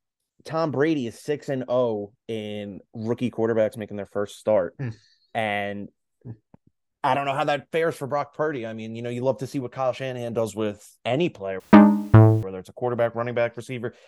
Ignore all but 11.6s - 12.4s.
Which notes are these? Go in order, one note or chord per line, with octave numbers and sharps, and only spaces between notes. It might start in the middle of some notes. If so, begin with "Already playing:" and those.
G#3 D4 D#4
A2